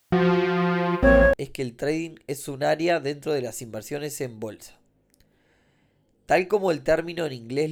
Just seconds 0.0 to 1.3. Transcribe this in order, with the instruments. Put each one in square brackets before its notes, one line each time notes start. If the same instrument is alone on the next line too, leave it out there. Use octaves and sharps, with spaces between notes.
[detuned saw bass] F3 [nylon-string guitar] F#4
[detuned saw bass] A1 [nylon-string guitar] A#3 C4 [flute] C#5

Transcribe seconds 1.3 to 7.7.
es que el trading es un área dentro de las inversiones en bolsa. Tal como el término en inglés